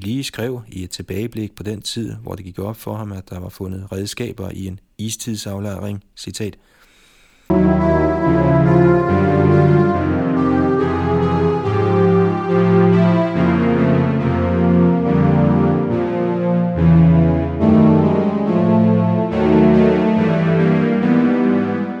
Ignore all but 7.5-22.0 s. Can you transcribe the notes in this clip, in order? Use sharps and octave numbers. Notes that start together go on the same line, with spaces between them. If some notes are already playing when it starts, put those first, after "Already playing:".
Already playing: D#2 D#3 F#3 E4
E4
D#2 C#3 F3
F4
F#2 D3 G3
F4
F2 C3 D#3
G4
F2 C3 E3 G#4
G#4
G#2 F3 G4
A2 F3
E4
F2 C#3 F3 A#3
A3
F2 C3 F3 A#3
F2 D3 G3
A#2 F3
E2 C#3 E3
F#2 D#3 G3 A3
G#3
A2 F3 A3
D#2 D#3 F#3 A3
A3
G2 E3 G3
A#3
G#2 E3 G3 B3